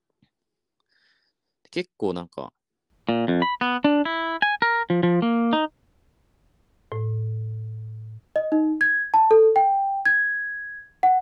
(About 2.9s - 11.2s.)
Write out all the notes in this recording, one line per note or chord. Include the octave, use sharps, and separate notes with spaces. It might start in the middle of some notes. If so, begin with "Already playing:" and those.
A#2
F2
B5
B3
D4
E4
G#5
A#4
F3
F3
A#3
D#4
A2
D#5
D#4
G#6
A5
A4
G5
G#6
F#5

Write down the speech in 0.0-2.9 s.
結構なんか、